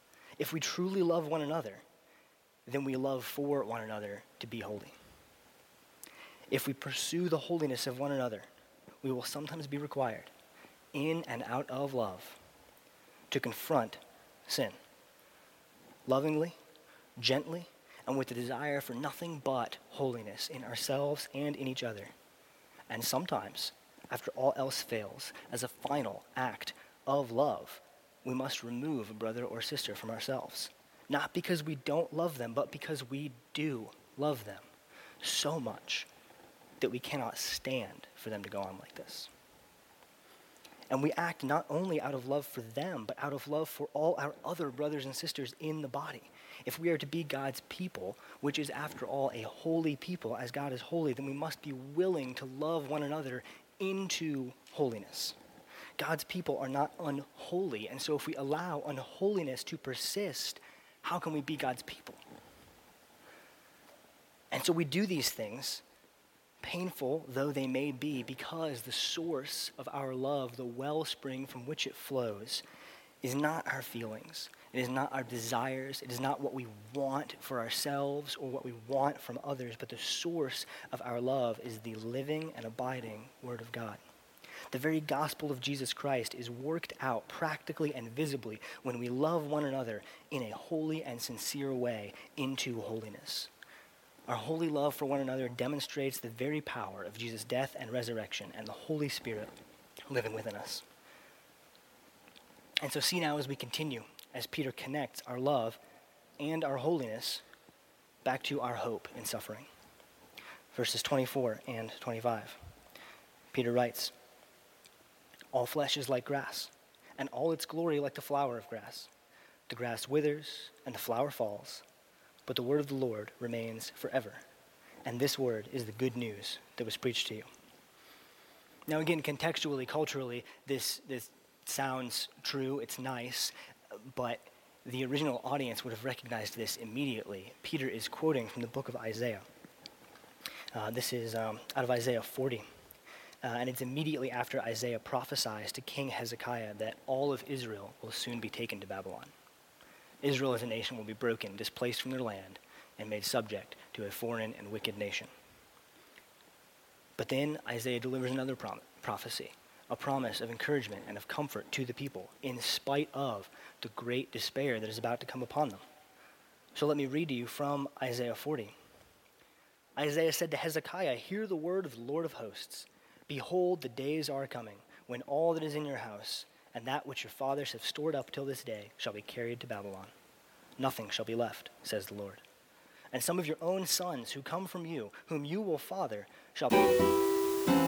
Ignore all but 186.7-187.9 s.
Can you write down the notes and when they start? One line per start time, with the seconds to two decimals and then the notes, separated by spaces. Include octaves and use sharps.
186.71 D#4 F#4 G4 B4 C#5 G5
186.88 F#4
186.99 E4 G4
187.67 C#3 E3 C4 C5 F#5 A5